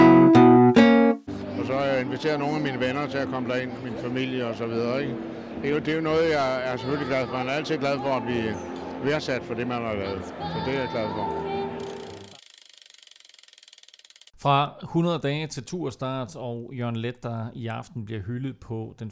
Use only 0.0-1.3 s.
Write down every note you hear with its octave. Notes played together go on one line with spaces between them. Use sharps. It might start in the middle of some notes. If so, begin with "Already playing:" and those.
Already playing: C#3 F#3 B3 E4
B2
A#3 C#4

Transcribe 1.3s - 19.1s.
Og så har jeg inviteret nogle af mine venner til at komme derind, min familie og så videre. Ikke? Det, er jo, det er jo noget, jeg er selvfølgelig glad for. Man er altid glad for at blive værdsat for det, man har lavet. Så det er jeg glad for. Fra 100 dage til turstart, og Jørgen Let, der i aften bliver hyldet på den